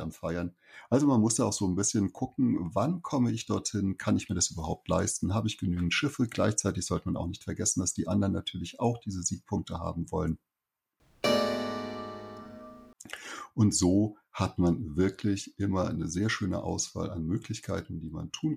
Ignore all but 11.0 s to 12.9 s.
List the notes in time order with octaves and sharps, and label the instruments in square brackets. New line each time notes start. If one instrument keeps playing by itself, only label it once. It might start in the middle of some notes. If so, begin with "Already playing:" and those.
[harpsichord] G#2 A3 F#4 [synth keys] B3 D6 A#6 [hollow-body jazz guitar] D5